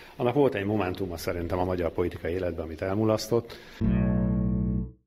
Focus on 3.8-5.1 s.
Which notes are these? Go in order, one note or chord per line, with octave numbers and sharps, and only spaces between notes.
B1 A2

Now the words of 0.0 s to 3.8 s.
annak volt egy momentuma szerintem a magyar politikai életben, amit elmulasztott,